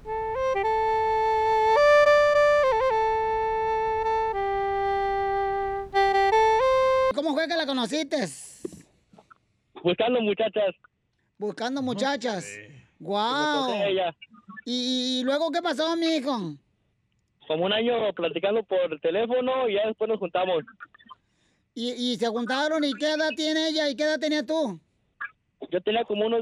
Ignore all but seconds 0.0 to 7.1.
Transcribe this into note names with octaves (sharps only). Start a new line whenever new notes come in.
A4
C5
G4
A4
D5
D5
D5
C5
A4
C5
A4
A4
G4
G4
G4
A4
C5